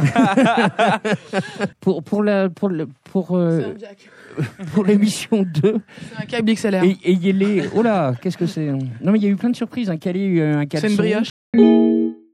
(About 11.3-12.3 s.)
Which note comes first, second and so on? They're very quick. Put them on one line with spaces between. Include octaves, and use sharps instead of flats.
A#3 G#4 E4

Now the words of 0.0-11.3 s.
hein. pour pour la pour le pour euh, pour l'émission 2 C'est un câble XLR. et oh là qu'est-ce que c'est? Non mais il y a eu plein de surprises un calé un caleçon une brioche,